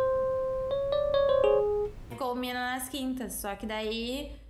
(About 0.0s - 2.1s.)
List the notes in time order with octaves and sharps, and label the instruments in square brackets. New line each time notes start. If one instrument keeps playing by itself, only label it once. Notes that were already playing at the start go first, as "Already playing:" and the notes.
Already playing: [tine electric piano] C5
C#5
D5
C#5
C5
G#4